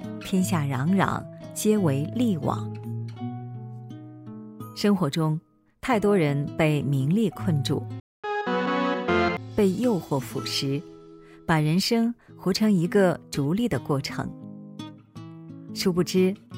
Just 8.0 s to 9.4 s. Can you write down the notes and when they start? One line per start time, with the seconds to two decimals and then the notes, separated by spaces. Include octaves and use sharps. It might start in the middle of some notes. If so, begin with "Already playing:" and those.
8.24 G#4
8.46 F#3 B3
8.67 F#3 B3 C#4
9.08 F2 F3 A3 F4 C6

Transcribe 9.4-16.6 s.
被诱惑腐蚀，把人生活成一个逐利的过程。殊不知，